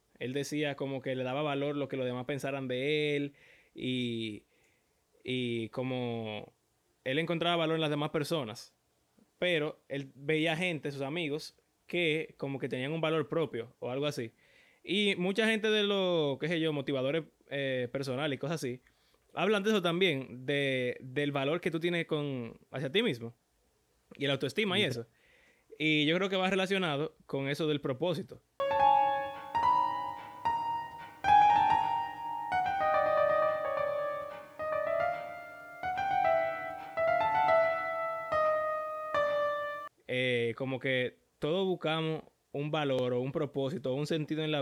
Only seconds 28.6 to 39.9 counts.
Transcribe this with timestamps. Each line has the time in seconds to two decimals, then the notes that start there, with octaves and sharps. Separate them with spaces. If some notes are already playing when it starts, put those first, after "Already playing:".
Already playing: C#5
28.71 A5
28.80 G#5
29.55 A#5
29.63 B5
30.45 A#5
31.24 G5
31.28 G#5
31.42 G5
31.50 A#5
31.56 A5
31.70 A#5
32.52 F#5
32.66 G5
32.81 D#5
32.94 D5
33.06 D#5
33.17 D5
33.30 D#5
33.42 D5
33.65 C#5
33.77 D5
34.59 D#5
34.72 D5
34.87 E5
35.00 F5
35.83 F#5
35.98 G5
36.11 F#5
36.25 E5
36.97 E5
37.08 F5
37.21 A5
37.35 F#5
37.48 E5
38.32 D#5
39.14 D5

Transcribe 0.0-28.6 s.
Él decía como que le daba valor lo que los demás pensaran de él y, y como él encontraba valor en las demás personas, pero él veía gente, sus amigos, que como que tenían un valor propio o algo así. Y mucha gente de los, qué sé yo, motivadores eh, personales y cosas así, hablan de eso también, de, del valor que tú tienes con, hacia ti mismo y la autoestima y eso. Y yo creo que va relacionado con eso del propósito.